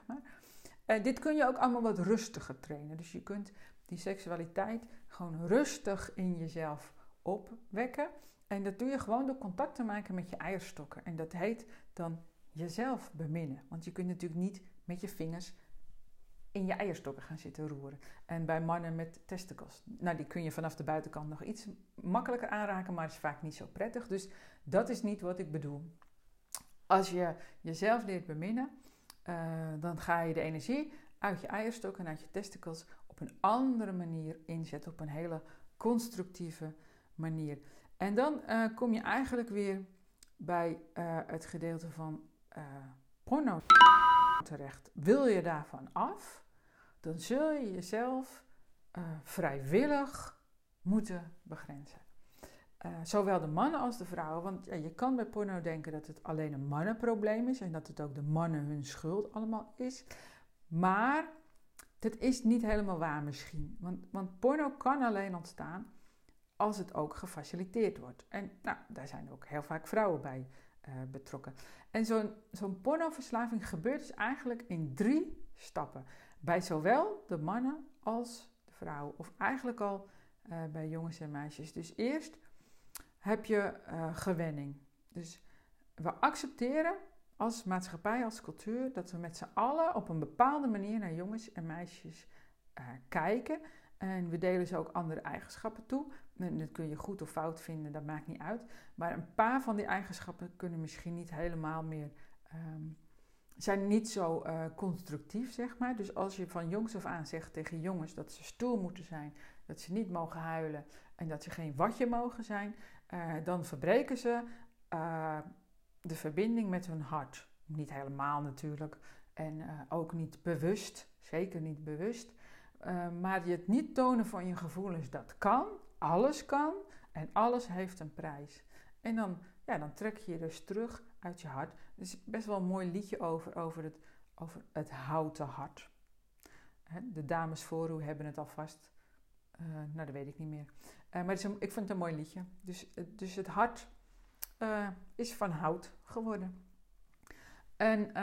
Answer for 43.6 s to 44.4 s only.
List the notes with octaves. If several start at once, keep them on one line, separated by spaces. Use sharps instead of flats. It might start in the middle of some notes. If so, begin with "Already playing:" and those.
E6
G6
B5
D#6